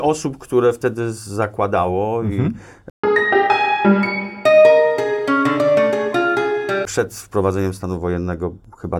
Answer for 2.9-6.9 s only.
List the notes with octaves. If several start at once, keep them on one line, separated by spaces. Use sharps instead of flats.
G#4
A#6
G4
G#5
G3
C#7
D#5
A#4
G#4
C#4
D3
D5
A3
G#4
F4
G#4
G3